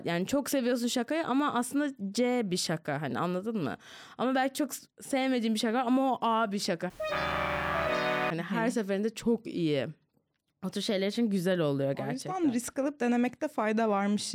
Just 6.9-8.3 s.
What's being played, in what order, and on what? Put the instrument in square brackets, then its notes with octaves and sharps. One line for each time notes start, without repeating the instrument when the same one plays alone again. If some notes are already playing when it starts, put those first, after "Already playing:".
[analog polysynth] D#5
[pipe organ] D#2 C#3 F#3 [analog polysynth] D5
[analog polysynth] E5
[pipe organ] D3 F#3 B3 [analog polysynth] D#5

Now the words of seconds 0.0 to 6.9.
yani çok seviyorsun şakayı ama aslında C bir şaka hani anladın mı? Ama belki çok sevmediğin bir şaka ama o A bir şaka